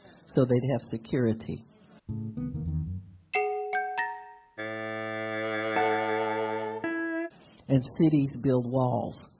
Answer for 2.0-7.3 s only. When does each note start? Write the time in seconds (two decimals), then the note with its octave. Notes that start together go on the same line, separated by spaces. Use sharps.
2.09 A2 C#3
2.37 C2 D#3 B3
2.52 F1 E2 D#3 A#3
2.65 E2 D#3
2.86 F#2
3.34 G#4 F#5 C7 E7
3.73 F#5 G6
3.98 A#5 A6 A#6
4.58 A2
5.76 A4 F#5
6.84 E4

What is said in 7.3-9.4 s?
And cities build walls